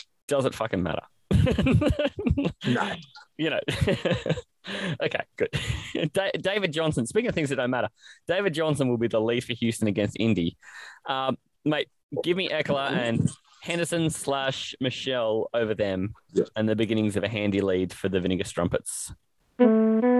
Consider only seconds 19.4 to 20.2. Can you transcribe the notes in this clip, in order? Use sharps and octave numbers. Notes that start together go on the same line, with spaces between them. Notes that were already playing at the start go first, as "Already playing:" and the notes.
B3
A3
B3